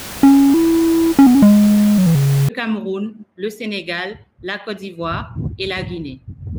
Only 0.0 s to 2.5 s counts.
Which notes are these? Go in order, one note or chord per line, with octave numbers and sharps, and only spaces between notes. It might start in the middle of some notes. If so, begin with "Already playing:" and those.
C#4
E4
C#4
B3
C#4
G#3
F#3
E3
C#3